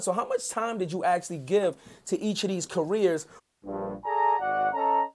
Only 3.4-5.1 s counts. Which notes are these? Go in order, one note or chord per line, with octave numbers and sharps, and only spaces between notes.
A#1 G2
G#4 A4 D5 G#5 A#5
G#1 F#4 D5 F#5
C#4 A4 D#5 A#5